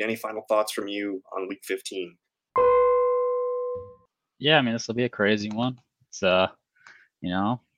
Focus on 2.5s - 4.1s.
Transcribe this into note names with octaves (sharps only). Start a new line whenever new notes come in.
B4 C6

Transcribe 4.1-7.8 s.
Yeah, I mean this will be a crazy one. It's uh, you know,